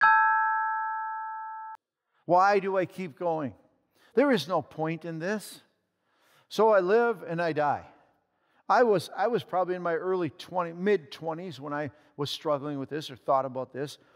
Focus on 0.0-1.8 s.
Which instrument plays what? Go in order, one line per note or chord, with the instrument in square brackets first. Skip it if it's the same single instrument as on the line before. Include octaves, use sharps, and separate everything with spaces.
[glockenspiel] A5 E6 G6 G#6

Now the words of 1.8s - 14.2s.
Why do I keep going? There is no point in this. So I live and I die. I was, I was probably in my early 20, mid 20s when I was struggling with this or thought about this